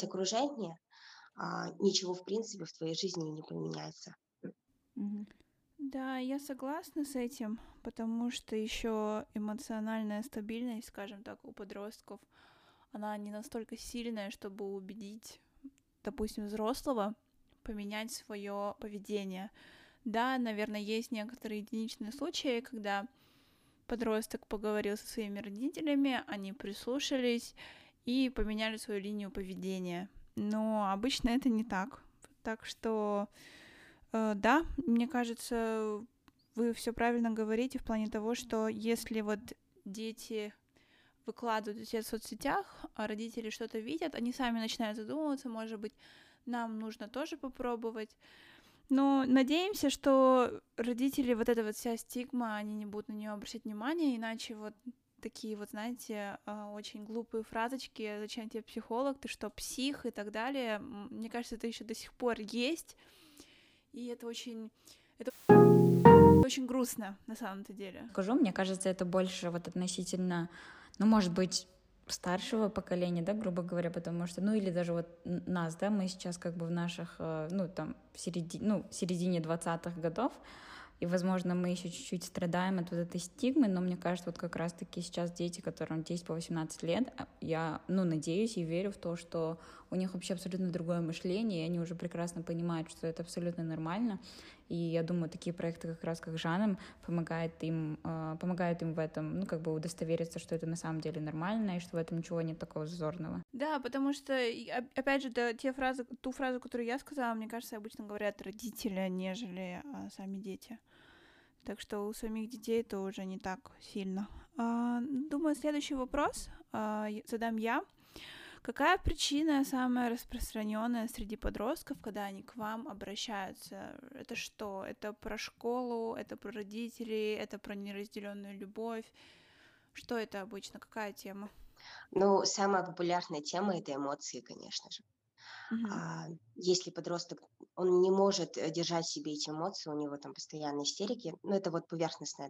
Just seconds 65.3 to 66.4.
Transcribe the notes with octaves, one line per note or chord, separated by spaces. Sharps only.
C3 F3 A#3 G#4 G#5
F2 C3 D#3 G3 A#4 A#5